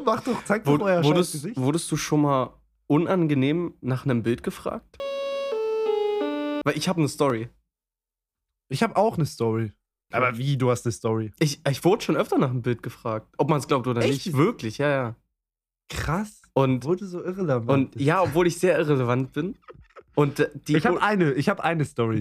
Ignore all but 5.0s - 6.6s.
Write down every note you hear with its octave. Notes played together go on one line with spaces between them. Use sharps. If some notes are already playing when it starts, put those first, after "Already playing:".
Already playing: C#5
A4
G#4
D4